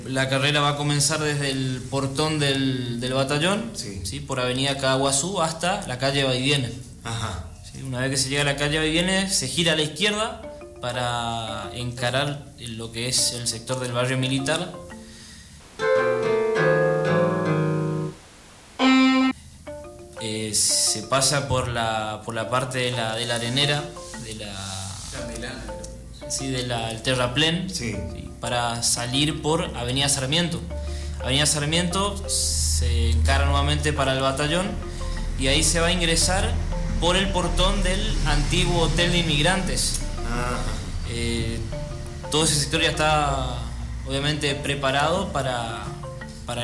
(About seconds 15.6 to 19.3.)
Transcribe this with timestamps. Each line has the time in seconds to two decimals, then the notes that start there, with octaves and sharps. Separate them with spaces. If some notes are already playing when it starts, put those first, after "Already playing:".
15.79 A4 C5 F#5
15.95 B2 F4 G5
16.23 A3 A#3
16.55 D#3 F3 F#4 C#5 B5 C6
17.05 G#2 E3 F#3
17.45 D#3
18.79 C4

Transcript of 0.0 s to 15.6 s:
la carrera va a comenzar desde el portón del, batallón, sí. por Avenida Caguazú hasta la calle Vaiviene. Ajá. Una vez que se llega a la calle Vaiviene, se gira a la izquierda para encarar lo que es el sector del barrio militar.